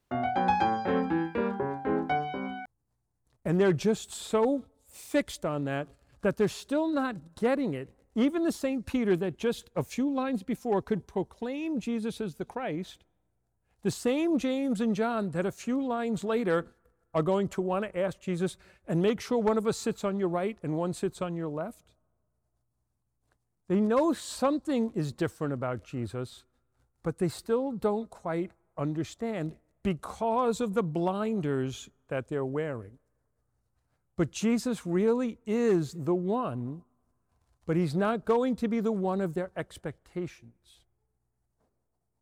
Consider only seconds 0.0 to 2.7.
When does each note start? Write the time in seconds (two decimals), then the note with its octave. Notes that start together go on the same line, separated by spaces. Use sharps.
0.11 B2 F5
0.23 F#5
0.36 F#3 B3 G5
0.48 G#5
0.60 A2 G5
0.85 F#3 A3 C4
1.10 E3
1.35 G3 A#3
1.60 C#3
1.85 E3 G#3 C4
2.09 D3 F#5
2.34 G3 C4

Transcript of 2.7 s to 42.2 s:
And they're just so fixed on that that they're still not getting it. Even the St. Peter that just a few lines before could proclaim Jesus as the Christ, the same James and John that a few lines later are going to want to ask Jesus and make sure one of us sits on your right and one sits on your left. They know something is different about Jesus, but they still don't quite understand because of the blinders that they're wearing. But Jesus really is the one, but he's not going to be the one of their expectations.